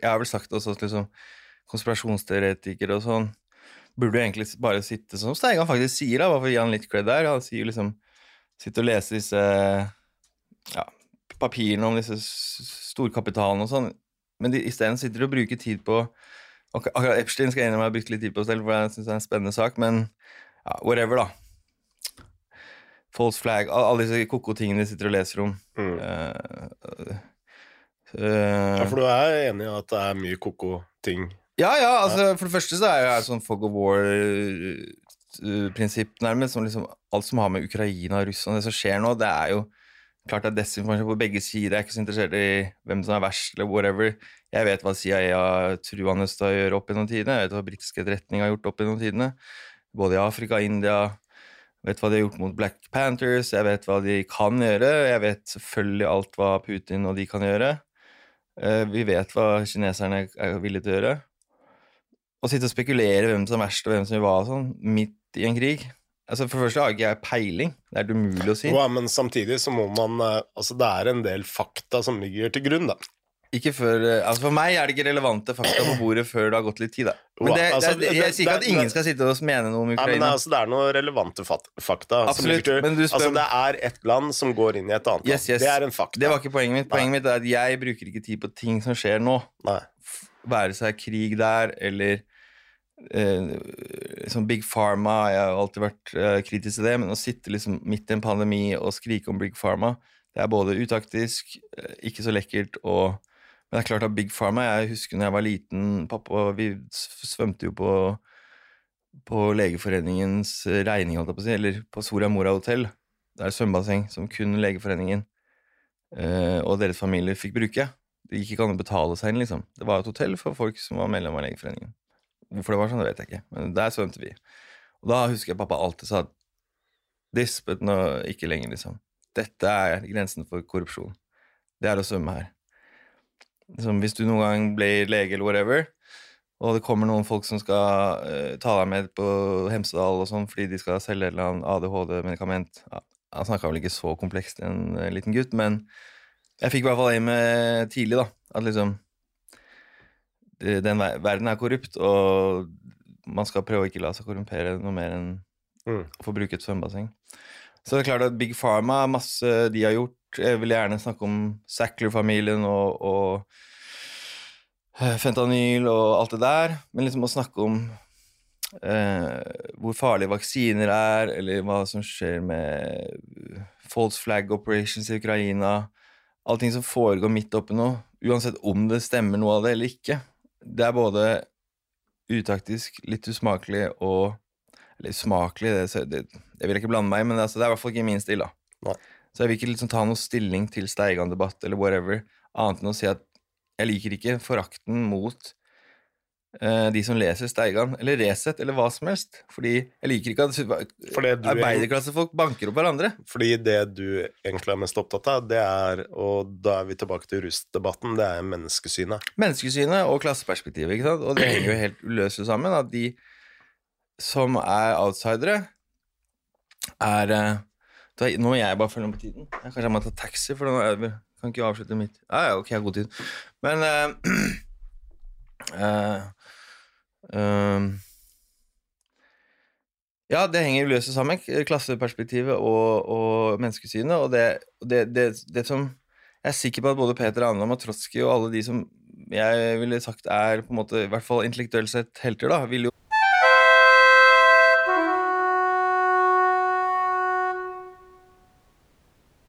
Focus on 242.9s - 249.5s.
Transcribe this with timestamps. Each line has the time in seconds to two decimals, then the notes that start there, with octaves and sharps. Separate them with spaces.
243.12 A5
243.22 G5
243.32 F#5
243.42 C5 E5
244.88 F#4
244.97 E4
245.06 F#4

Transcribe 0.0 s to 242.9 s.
Jeg har vel sagt også at liksom, konspirasjonsteoretikere og sånn burde jo egentlig bare sitte som Steigan faktisk sier, da, bare for å gi han litt cred der. Han sier liksom Sitte og lese disse ja, papirene om disse storkapitalene og sånn, men de, isteden sitter de og bruker tid på Akkurat Epstein skal jeg innrømme jeg har brukt litt tid på selv, for jeg syns det er en spennende sak, men ja, whatever, da. False flag, alle disse koko-tingene de sitter og leser om. Mm. Uh, uh, Ja, for du er enig i at det er mye koko ting ja, ja, altså for det første så er jo jeg sånn fog of war-prinsipp nærmest, som liksom alt som har med Ukraina og Russland, det som skjer nå, det er jo klart det er desinformasjon på begge sider, jeg er ikke så interessert i hvem som er verst eller whatever. Jeg vet hva CIA har truende til å gjøre opp gjennom tidene, jeg vet hva britisk etterretning har gjort opp gjennom tidene, både i Afrika og India, jeg vet hva de har gjort mot Black Panthers, jeg vet hva de kan gjøre, jeg vet selvfølgelig alt hva Putin og de kan gjøre. Eh, Vi vet hva kineserne er villige til å gjøre. Å sitte og spekulere hvem som er verst, og hvem som gjør hva, og sånn, midt i en krig Altså For det første har ikke jeg peiling. Det er det umulig å si. Ja, men samtidig så må man eh, Altså, det er en del fakta som ligger til grunn, da. Ikke før, eh, altså For meg er det ikke relevante fakta på bordet før det har gått litt tid. da. Men det, Altså, det, jeg sier ikke at ingen det- skal sitte og mene noe om Ukraina. Nei, men altså, det er noen relevante fakta. Absolutt, til- men du spør- Altså, det er ett land som går inn i et annet Yes, yes. Det er en fakta. Det var ikke poenget mitt. Poenget mitt er at jeg bruker ikke tid på ting som skjer nå. Nei. Være seg krig der, eller liksom Big Pharma Jeg har alltid vært eh, kritisk til det, men å sitte liksom midt i en pandemi og skrike om Big Pharma, det er både utaktisk, eh, ikke så lekkert og Men det er klart at Big Pharma Jeg husker når jeg var liten, pappa vi svømte jo på på Legeforeningens regning, holdt jeg på å si, eller på Soria Moria hotell. Det er et svømmebasseng som kun Legeforeningen eh, og deres familier fikk bruke. Det gikk ikke an å betale seg inn, liksom. Det var et hotell for folk som var medlem av Legeforeningen. Hvorfor det var sånn, det vet jeg ikke, men der svømte vi. Og da husker jeg pappa alltid sa This, but no, ikke lenger, liksom. Dette er grensen for korrupsjon. Det er å svømme her. Liksom, hvis du noen gang blir lege eller whatever, og det kommer noen folk som skal uh, ta deg med på Hemsedal og sånn fordi de skal selge et eller annet ADHD-medikament ja, Han snakka vel ikke så komplekst, en uh, liten gutt, men jeg fikk i hvert fall aim med tidlig, da. At liksom Den verden er korrupt, og man skal prøve å ikke la seg korrumpere noe mer enn Mm. å få bruke et svømmebasseng. Så det er klart at Big Pharma, masse de har gjort. Jeg vil gjerne snakke om Sackler-familien og, og eh, fentanyl og alt det der, men liksom å snakke om eh, hvor farlige vaksiner er, eller hva som skjer med false flag operations i Ukraina Allting som foregår midt oppi noe, uansett om det stemmer noe av det eller ikke. Det er både utaktisk, litt usmakelig og Eller usmakelig, det, det, det vil jeg ikke blande meg i, men altså, det er i hvert fall ikke min stil. da. Nei. Så jeg vil ikke liksom ta noe stilling til Steigan-debatt eller whatever, annet enn å si at jeg liker ikke forakten mot de som leser Steigan, eller Resett, eller hva som helst. Fordi jeg liker ikke at arbeiderklassefolk banker opp hverandre. fordi det du egentlig er mest opptatt av, det er, og da er vi tilbake til rustdebatten, det er menneskesynet. Menneskesynet og klasseperspektivet, ikke sant? Og det henger jo helt uløselig sammen. At de som er outsidere, er eh, da, Nå må jeg bare følge med på tiden. Jeg, kanskje jeg må ta taxi, for nå er kan ikke avslutte mitt Ja, ja, ok, jeg har god tid. Men uh, eh, eh, Ja, det henger løst sammen, klasseperspektivet og, og menneskesynet, og det, det, det, det som jeg er sikker på at både Peter Anna og Trotskij og alle de som jeg ville sagt er på en måte, i hvert fall intellektuelt sett helter, da, ville